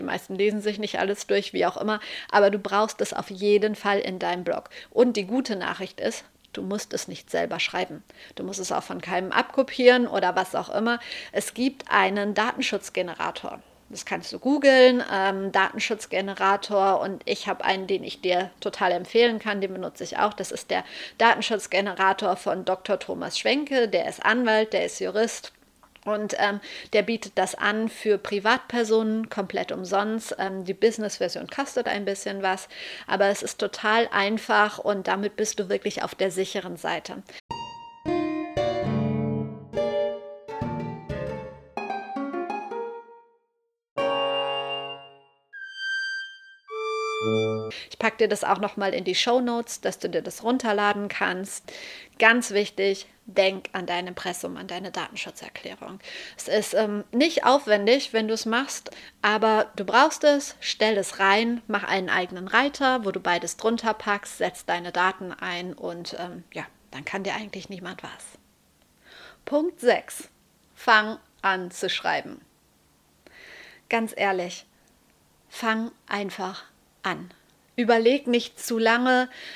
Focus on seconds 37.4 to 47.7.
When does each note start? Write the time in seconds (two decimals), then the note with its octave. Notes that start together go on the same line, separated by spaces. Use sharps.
37.51 A#5
38.06 D#4 F4
38.57 A#2 E4 F#4 D5 F5 F#5
38.82 G2 C#3 A3
39.73 A#3 G#4 D5
40.48 C#4 G4 A4
40.61 E2 A#2 D#3 F3 D5
40.80 G4
41.09 C#2 F3 G#3 D4
41.27 F#2 A4
41.77 G#5
41.90 G5
42.16 C#4
42.33 F4
42.50 G#5
42.71 A#4
43.98 C#3 C#4 A#4 C#5 G5 F7
45.55 G6
46.71 A4 D6
47.22 A2